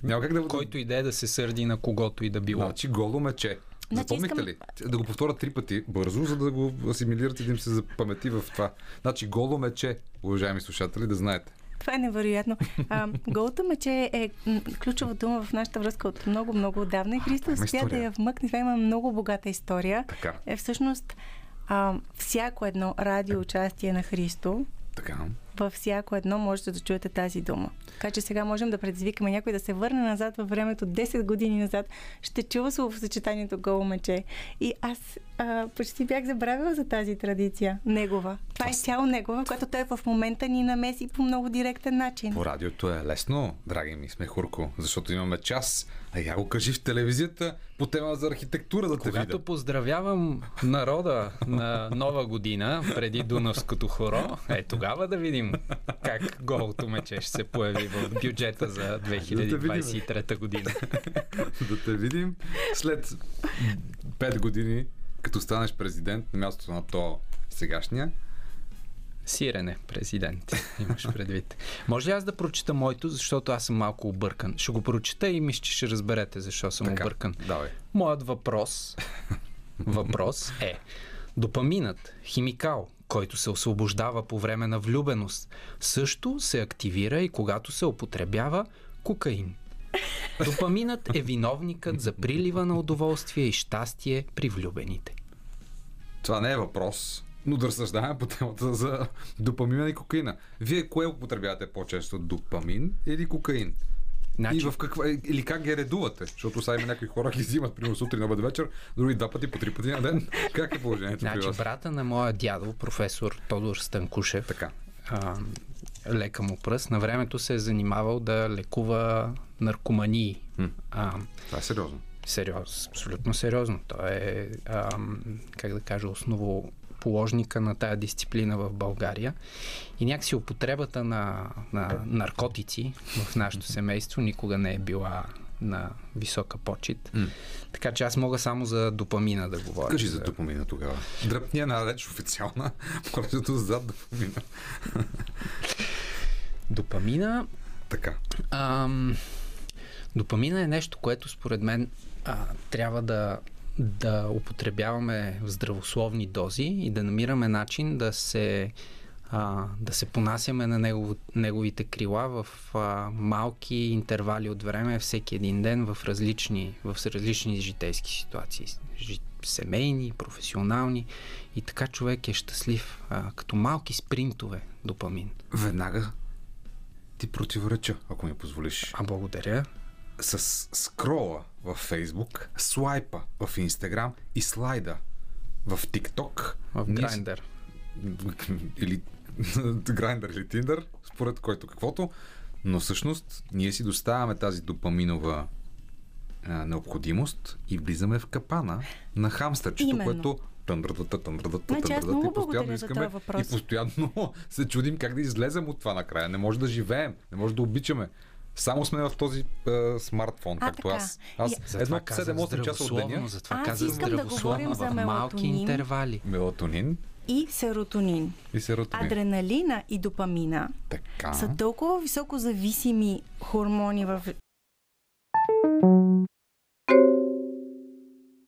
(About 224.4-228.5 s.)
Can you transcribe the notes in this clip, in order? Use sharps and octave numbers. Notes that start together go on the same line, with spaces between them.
A5
A4
D#4
F#3
C4 F#4 G4 C5 C#5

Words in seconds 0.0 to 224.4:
Няма как да Който иде да се сърди на когото и да било. Значи голо мече. Значи Запомнихте искам- ли? Да го повторя три пъти бързо, за да го асимилирате и да им се запамети в това. Значи голо мече, уважаеми слушатели, да знаете. Това е невероятно. А, голото мече е ключова дума в нашата връзка от много, много отдавна и Христо има успя да я вмъкне. Това има много богата история. Така. Е, всъщност, а, всяко едно радиоучастие на Христо, Така. Във всяко едно можете да чуете тази дума. Така че сега можем да предизвикаме някой да се върне назад във времето, 10 години назад, ще чува словосъчетанието голо мече. И аз а, почти бях забравила за тази традиция. Негова. Това е цяло негова, която той в момента ни намеси по много директен начин. По радиото е лесно, драги ми смехурко, защото имаме час. А я го кажи в телевизията по тема за архитектура да те Когато видя. поздравявам народа на Нова година преди Дунавското хоро, е тогава да видим как голото мече ще се появи в бюджета за 2023 година. да те видим след 5 години, като станеш президент на мястото на то сегашния. Сирене, президент, имаш предвид. Може ли аз да прочита моето, защото аз съм малко объркан? Ще го прочита и мисля, че ще разберете защо съм Така, объркан. давай. Моят въпрос, въпрос е допаминът, химикал, който се освобождава по време на влюбеност, също се активира и когато се употребява кокаин. Допаминът е виновникът за прилива на удоволствие и щастие при влюбените. Това не е въпрос, но да разсъждаваме по темата за допамина и кокаина. Вие кое употребявате по-често? Допамин или кокаин? Значи, И в каква, или как ги редувате? Защото сега има някои хора, ги взимат, примерно сутрин, обед, вечер, други два пъти, по три пъти на ден. Как е положението при значи вас? брата на моя дядо, професор Тодор Станкушев, Така. а, лека му пръст, на времето се е занимавал да лекува наркомании. М. А, Това е сериозно. Сериоз, абсолютно сериозно. Той е, ам, как да кажа, основоположника на тая дисциплина в България. И някакси употребата на, на наркотици в нашето семейство никога не е била на висока почет. М. Така че аз мога само за допамина да говоря. Кажи за допамина тогава. Дръпни една реч официална, просто зад допамина. Допамина Така. Ам, допамина е нещо, което според мен а, трябва да, да употребяваме в здравословни дози и да намираме начин да се, а, да се понасяме на негов, неговите крила в а, малки интервали от време всеки един ден в различни, в различни житейски ситуации. Жи, семейни, професионални и така човек е щастлив, а, като малки спринтове допамин. Веднага ти противореча, ако ми позволиш. А благодаря. С скрола в Фейсбук, слайпа в Инстаграм и слайда в ТикТок. В Грайндър. или Грайндър или Тиндър, според който каквото, но всъщност ние си доставяме тази допаминова а, необходимост и влизаме в капана на хамстърчето, Именно. което тъндрата, тъндрата, Значи и постоянно искаме и постоянно се чудим как да излезем от това накрая. Не може да живеем, не може да обичаме. Само сме в този е, смартфон, А, както така. аз. Аз едно 7-8 часа от деня. Затова Аз искам да говорим за в малки интервали. Мелатонин И серотонин. и серотонин. Адреналина и допамина Така. са толкова високо зависими хормони в